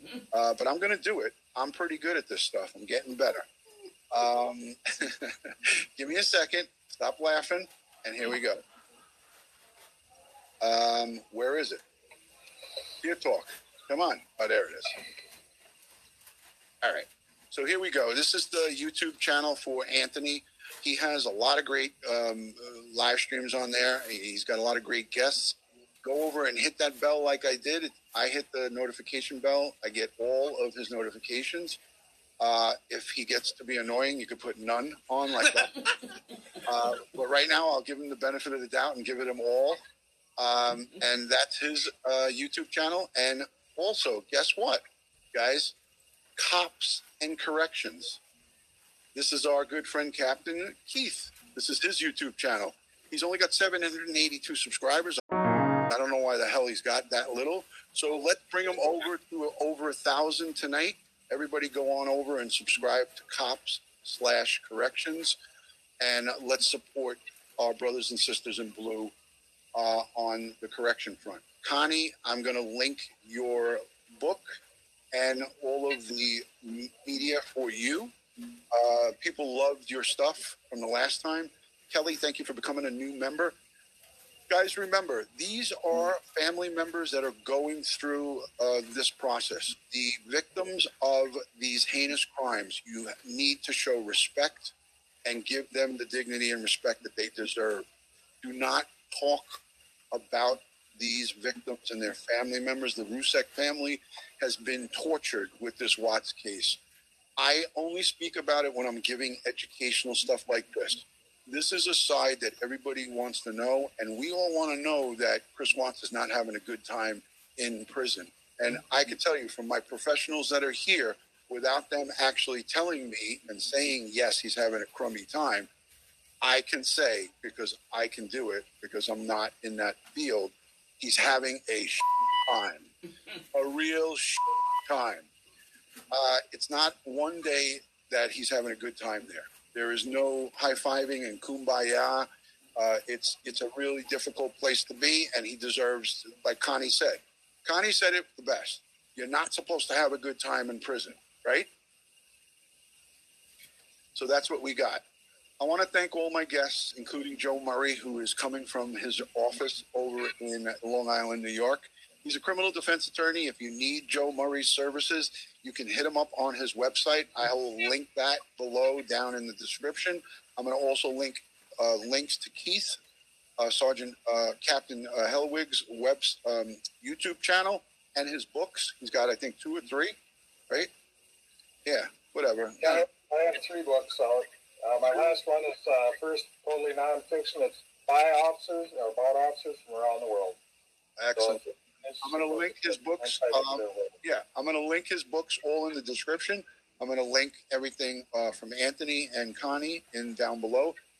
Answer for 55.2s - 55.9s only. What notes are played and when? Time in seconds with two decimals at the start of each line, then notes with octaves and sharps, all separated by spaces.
55.32 F#3 D#4
55.44 A#2
55.55 C#3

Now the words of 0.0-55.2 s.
Uh, but I'm going to do it. I'm pretty good at this stuff. I'm getting better. Um, give me a second. Stop laughing. And here we go. Um, where is it? Tier Talk. Come on. Oh, there it is. All right. So here we go. This is the YouTube channel for Anthony. He has a lot of great um, uh, live streams on there. He's got a lot of great guests. Go over and hit that bell like I did. I hit the notification bell. I get all of his notifications. Uh, if he gets to be annoying, you could put none on like that. uh, but right now, I'll give him the benefit of the doubt and give it him all. Um, and that's his uh, YouTube channel. And also, guess what, guys? Cops and Corrections. This is our good friend Captain Keith. This is his YouTube channel. He's only got 782 subscribers.